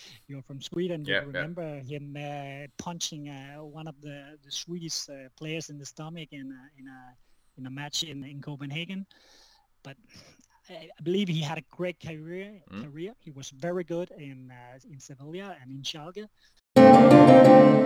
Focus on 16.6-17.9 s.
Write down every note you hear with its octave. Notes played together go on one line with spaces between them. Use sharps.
G2 A3 C4
D3 A#3 D4
D3 D4 F4
D3 C4 D#4
D3 A3 C4